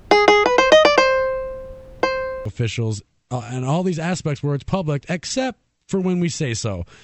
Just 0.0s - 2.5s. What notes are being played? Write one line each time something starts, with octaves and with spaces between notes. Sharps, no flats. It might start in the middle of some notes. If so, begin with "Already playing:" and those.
G#4
G#4
B4
C5
D#5
D5
C5
C5